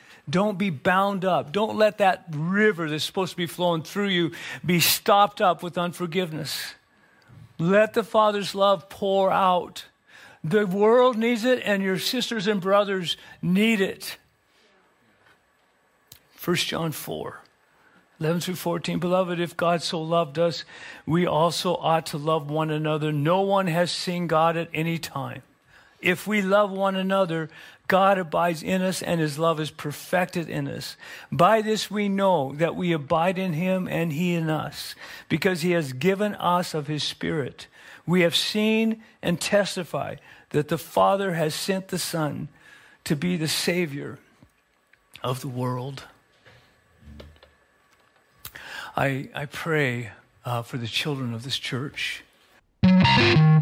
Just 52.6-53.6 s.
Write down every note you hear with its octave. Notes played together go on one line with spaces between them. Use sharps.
F#3
C2 A#5
B3 F4
D#3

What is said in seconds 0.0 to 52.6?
Don't be bound up. Don't let that river that's supposed to be flowing through you be stopped up with unforgiveness. Let the Father's love pour out. The world needs it, and your sisters and brothers need it. 1 John 4. 11 through 14. Beloved, if God so loved us, we also ought to love one another. No one has seen God at any time. If we love one another, God abides in us and his love is perfected in us. By this we know that we abide in him and he in us, because he has given us of his spirit. We have seen and testify that the Father has sent the Son to be the Savior of the world. I, I pray uh, for the children of this church.